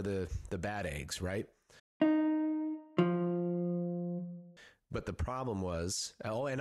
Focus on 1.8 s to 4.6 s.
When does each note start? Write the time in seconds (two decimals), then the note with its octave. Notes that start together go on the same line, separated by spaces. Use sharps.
2.02 D#4
2.98 F3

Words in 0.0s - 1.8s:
the the bad eggs, right?